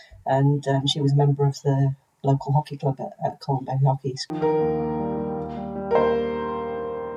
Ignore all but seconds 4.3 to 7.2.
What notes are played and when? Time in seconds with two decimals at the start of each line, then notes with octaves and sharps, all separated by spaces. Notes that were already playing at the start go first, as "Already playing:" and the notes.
Already playing: D#3 F3
4.41 D#3 A#4
4.60 D#2
4.80 D#2
4.99 G3
5.18 G3
5.38 D#2
5.57 G3
5.75 G3
5.91 A#4
5.95 D#2 C5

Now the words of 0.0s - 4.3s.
and um, she was a member of the local hockey club at, at Colwyn Hockey